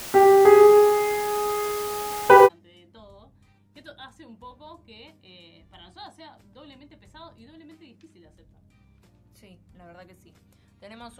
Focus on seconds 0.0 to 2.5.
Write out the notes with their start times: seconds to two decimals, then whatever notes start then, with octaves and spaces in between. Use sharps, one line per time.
0.14 G4
0.45 G#4
2.29 G4 B4